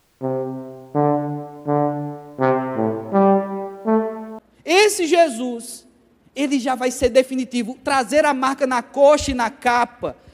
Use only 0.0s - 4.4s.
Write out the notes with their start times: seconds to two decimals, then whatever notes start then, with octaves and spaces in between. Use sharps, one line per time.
0.22 C3
0.94 D3
1.67 D3
2.40 C3
2.76 A2
3.13 G3
3.86 A3